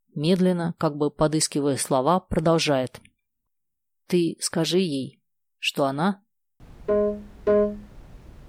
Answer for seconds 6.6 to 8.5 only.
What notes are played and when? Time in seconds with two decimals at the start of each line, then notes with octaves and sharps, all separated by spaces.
6.88 G#3
7.47 G#3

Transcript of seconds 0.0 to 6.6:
медленно, как бы подыскивая слова, продолжает. Ты скажи ей, что она